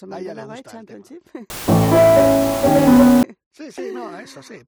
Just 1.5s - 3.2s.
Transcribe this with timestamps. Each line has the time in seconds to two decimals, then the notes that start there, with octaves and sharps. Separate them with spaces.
1.68 A1 A2 E3
1.92 E4
2.16 C#4
2.63 D#2 D#3 C#4
2.75 C#4
2.87 B3
2.99 C#4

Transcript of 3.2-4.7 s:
Sí, sí, no, eso sí.